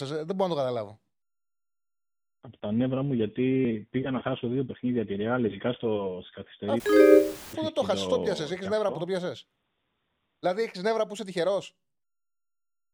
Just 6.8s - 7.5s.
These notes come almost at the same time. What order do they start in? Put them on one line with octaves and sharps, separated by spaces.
G#4 D#4 C5 G4 D5